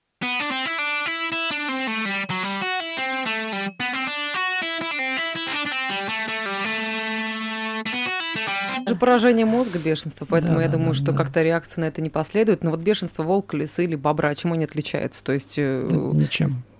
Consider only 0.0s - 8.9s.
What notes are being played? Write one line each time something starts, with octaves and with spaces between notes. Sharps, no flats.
B3
D4
C4
E4
D4
E4
E4
D4
C4
A3
G3
F#3
G3
F#4
E4
C4
A3
G3
B3
C4
D4
F#4
E4
E4
D4
C4
E4
E4
C4
D4
D4
C4
G3
A3
A3
G3
A3
A3
B3
F#4
E4
A3
G3
C4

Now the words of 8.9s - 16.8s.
же поражение мозга бешенства, поэтому Да, я да, думаю, да, что да. как-то реакция на это не последует. Но вот бешенство волка, лисы или бобра, чем они отличаются? То есть э, Это Ничем.